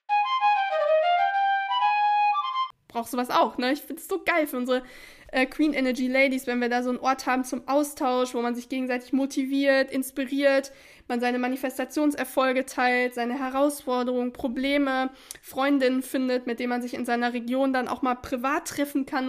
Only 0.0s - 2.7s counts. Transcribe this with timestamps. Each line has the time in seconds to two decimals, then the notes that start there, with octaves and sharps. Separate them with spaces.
0.09 G#5
0.24 C6
0.40 G#5
0.56 G5
0.71 D#5
0.80 D5
0.87 D#5
1.02 F5
1.18 G5
1.34 G5
1.70 B5
1.81 G#5
2.33 D6
2.43 C6
2.53 C6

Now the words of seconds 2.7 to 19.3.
brauche sowas auch. Ne? Ich finde es so geil für unsere äh, Queen Energy Ladies, wenn wir da so einen Ort haben zum Austausch, wo man sich gegenseitig motiviert, inspiriert, man seine Manifestationserfolge teilt, seine Herausforderungen, Probleme, Freundinnen findet, mit denen man sich in seiner Region dann auch mal privat treffen kann